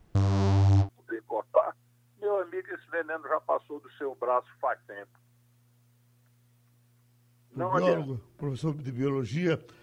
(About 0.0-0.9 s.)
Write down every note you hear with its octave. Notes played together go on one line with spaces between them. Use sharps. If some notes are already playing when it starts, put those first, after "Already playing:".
G2